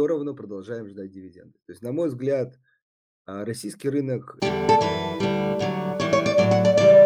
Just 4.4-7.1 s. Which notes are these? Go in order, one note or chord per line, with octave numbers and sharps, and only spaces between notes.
E2 D3 G3 G4
A4
F#2 C#3 E3 B4
D2 D3 G3
D2 D3 F#3
F#2 E3 G3 C#5
C#5
D5
A2 F#3 D5
F#5
D5
D2 C#3 E3 G3 D5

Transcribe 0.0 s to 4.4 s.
равно продолжаем ждать дивиденды. То есть, на мой взгляд, а, российский рынок